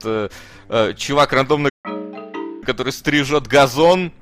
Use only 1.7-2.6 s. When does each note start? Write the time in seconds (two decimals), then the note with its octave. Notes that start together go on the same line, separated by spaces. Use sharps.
1.85 G3 A3 D#4 G#4 C#5 D#5
2.13 A4 E5 G5
2.34 D4 E4 G4 A4 A#5 B5